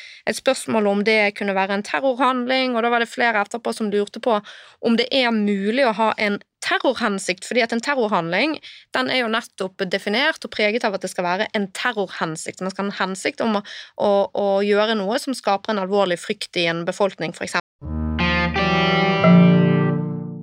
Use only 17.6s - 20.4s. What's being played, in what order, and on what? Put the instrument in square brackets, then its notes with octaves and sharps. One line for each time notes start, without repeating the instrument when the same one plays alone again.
[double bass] D#2
[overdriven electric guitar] F3
[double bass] E3 F#3 [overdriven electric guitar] G4 D5
[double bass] A#2 D3 [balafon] F3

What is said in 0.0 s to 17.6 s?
et spørsmål om det kunne være en terrorhandling, og da var det flere etterpå som lurte på om det er mulig å ha en terrorhensikt, fordi at en terrorhandling den er jo nettopp definert og preget av at det skal være en terrorhensikt. Man skal ha en hensikt om å, å, å gjøre noe som skaper en alvorlig frykt i en befolkning, f.eks.